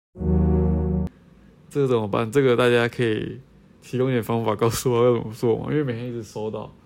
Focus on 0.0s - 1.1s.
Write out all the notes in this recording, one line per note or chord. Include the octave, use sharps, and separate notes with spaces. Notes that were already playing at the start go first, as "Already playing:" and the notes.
D#2 F#3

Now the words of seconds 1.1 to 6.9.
这个怎么办？这个大家可以提供一点方法告诉我要怎么做吗？因为每天一直收到，